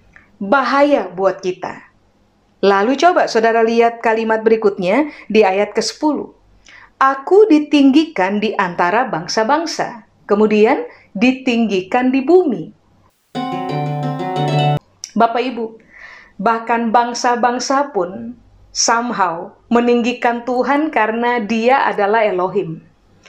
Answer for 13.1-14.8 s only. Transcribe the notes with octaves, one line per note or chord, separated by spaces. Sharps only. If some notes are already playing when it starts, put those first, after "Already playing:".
C4 F#5
F#3
D3 G5
D3
C4
F#3
D3 F#5
D3 E5
F#5